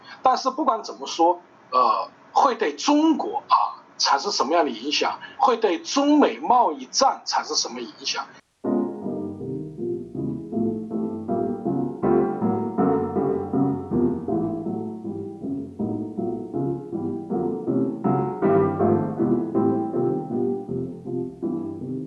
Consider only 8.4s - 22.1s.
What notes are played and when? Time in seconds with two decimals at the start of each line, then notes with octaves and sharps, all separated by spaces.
8.64 B2 G#3 C#4 F4 A#4
9.02 G2 D3 G3 A#3 D#4
9.40 C2 C3 D#3
9.78 C2 A#2 F3
10.15 E2 C#3 E3 G#3
10.52 B1 A2 F3 A3
10.90 G2 E3 A3 C4
11.28 B1 A#2 G3 A#3
11.65 C#2 C#3 F#3 B3
12.02 D2 D3 G3 C4 F4
12.41 A2 F#3 A#3
12.78 F#2 D3 F#3 A#3
13.15 F#1 F#2 D3 G3
13.53 F#2 C#3 F#3
13.90 F#1 E2 C3 F3 A#3
14.28 A1 G#2 E3
14.65 A2 F#3 A3
15.04 G#2 E3 G3
15.41 F#1 F#2 C#3
15.79 B1 A2 F#3 A#3 D#4
16.17 B1 A#2 F#3 B3 E4
16.54 C#2 C#3 F3
16.92 G#2 E3 G3 B3
17.30 F2 D3 F#3 A#3
17.67 C3 E3 A3 C#4
18.04 C#2 C#3 F#3
18.42 G#1 G2 E3 G3
18.79 G#1 G#2 F3 A3
19.18 F2 C3 E3 G#3 B3
19.55 A2 E3 G3 C4
19.93 C3 D#3 G3 C4 F4
20.30 A#2 G3 B3 D4 G4
20.67 F1 F2 C3
21.05 C2 C3 F3
21.43 G2 E3 G3 B3 D4
21.81 C3 D#3